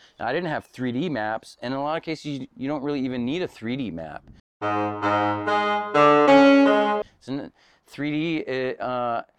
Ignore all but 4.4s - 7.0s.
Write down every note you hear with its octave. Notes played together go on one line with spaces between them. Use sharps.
G#2
G#2
G#3
D3
C#4
G#3